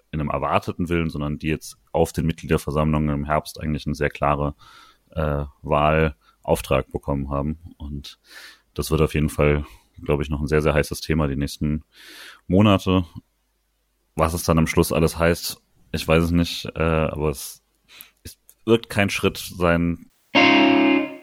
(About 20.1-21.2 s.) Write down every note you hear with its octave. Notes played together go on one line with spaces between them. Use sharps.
C#4 D#4 F4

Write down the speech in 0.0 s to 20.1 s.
in einem erwarteten Willen, sondern die jetzt auf den Mitgliederversammlungen im Herbst eigentlich eine sehr klare äh, Wahlauftrag bekommen haben. Und das wird auf jeden Fall, glaube ich, noch ein sehr, sehr heißes Thema die nächsten Monate. Was es dann am Schluss alles heißt, ich weiß es nicht, äh, aber es, wird kein Schritt sein,